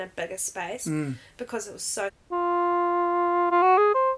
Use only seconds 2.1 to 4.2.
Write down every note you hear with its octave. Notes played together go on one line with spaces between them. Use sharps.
F4
F4
F#4
G#4
C5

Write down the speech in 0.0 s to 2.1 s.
a bigger space Mm. because it was so